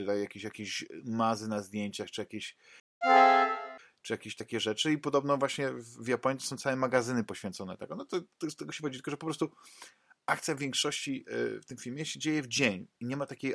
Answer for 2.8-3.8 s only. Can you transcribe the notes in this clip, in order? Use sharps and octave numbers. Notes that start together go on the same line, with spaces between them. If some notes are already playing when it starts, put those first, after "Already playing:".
C4 G#4 A4 E5 F5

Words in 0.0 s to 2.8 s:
jakieś, jakieś mazy na zdjęciach, czy jakieś,